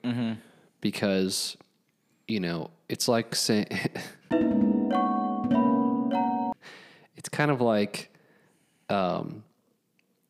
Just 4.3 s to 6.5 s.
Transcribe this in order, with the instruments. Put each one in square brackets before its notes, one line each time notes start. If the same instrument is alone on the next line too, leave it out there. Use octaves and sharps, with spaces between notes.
[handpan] B3 D#4 [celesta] E4 B4 E5
[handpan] A#3 C#4
G#3 B3
G#3 B3
[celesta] C#5 F#5 C#6
[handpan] B3
[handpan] A#3 C#4 [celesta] C#5 E5 B5
[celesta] C#5 F#5 A#5